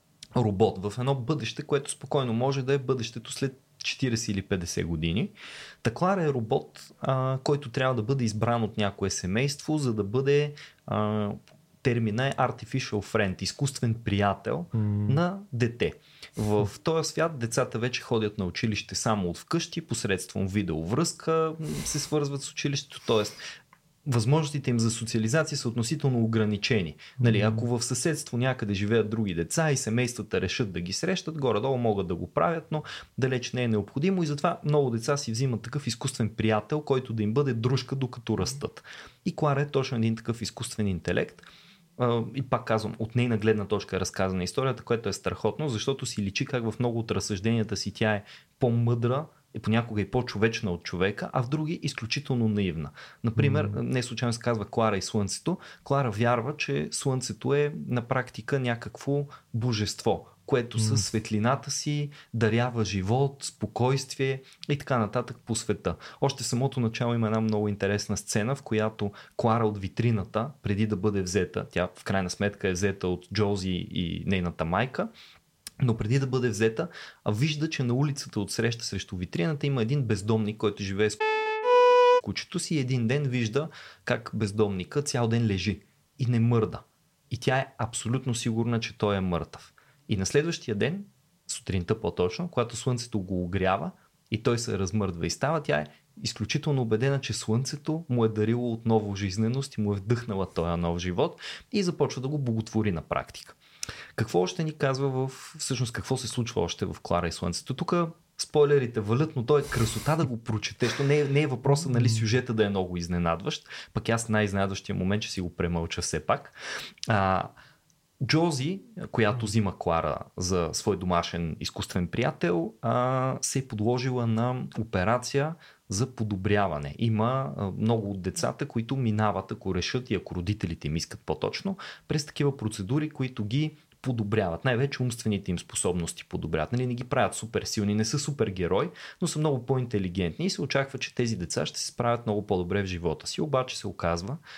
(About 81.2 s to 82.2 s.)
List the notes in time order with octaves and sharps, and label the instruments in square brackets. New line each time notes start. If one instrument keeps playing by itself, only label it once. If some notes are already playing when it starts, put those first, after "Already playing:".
Already playing: [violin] A4
B4